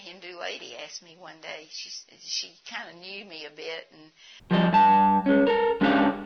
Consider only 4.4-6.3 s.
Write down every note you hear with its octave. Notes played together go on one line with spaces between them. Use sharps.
F3 G3 D#5
G2 A5
G#3 C#4
A4 A#4
G#3 C#4 D4 G4 A4 F5